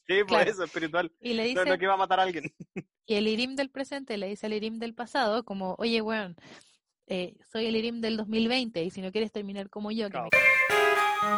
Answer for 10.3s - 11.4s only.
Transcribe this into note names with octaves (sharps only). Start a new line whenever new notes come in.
C5 D5
E4 G4 G#4 F5
G#5 D6 D#6
G#3